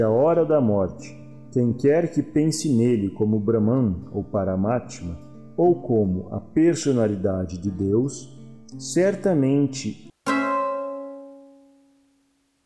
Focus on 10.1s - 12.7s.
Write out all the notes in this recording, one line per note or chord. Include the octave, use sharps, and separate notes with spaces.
C#4 C5 E5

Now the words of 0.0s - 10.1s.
a hora da morte quem quer que pense nele como Brahman ou Paramatma, ou como a personalidade de Deus, certamente